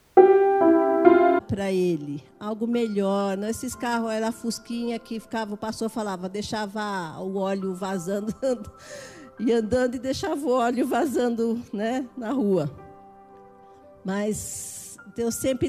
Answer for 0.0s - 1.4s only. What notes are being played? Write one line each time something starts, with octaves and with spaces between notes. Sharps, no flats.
G4
E4
F4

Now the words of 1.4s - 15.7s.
para ele, algo melhor. Não esses carros era a fusquinha que ficava, o pastor falava, deixava o óleo vazando e andando e deixava o óleo vazando, né, na rua. Mas Deus sempre